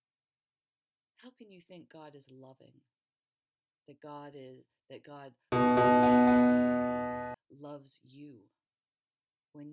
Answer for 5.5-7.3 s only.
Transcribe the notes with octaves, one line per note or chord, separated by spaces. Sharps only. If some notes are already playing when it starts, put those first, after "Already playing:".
B2
B2
B3
B3